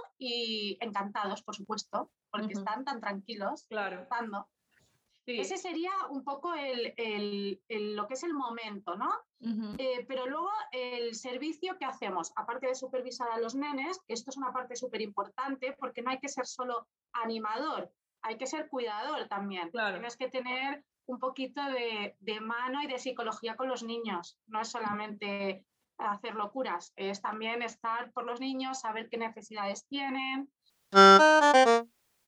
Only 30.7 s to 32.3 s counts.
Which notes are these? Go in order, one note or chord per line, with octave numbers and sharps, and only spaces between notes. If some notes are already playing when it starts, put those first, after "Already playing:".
G3
D#4
D4
C4
A#3